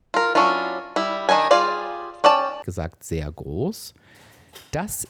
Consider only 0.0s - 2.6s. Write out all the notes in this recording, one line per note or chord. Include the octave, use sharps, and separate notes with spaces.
F4 A#4
F#3 C#4 D4 E4 F4
G3 E4
D#3 D4 D#4 G#5
G3 F4 G#4 D5 F5
C#4 D5 G5 A5